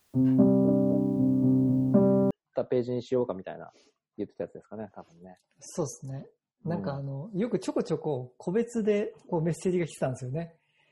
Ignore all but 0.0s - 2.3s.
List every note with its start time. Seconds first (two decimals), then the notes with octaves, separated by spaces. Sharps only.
0.14 C3
0.38 G3
0.65 D4
0.90 D4
1.17 C3
1.42 C3
1.68 C3
1.94 G3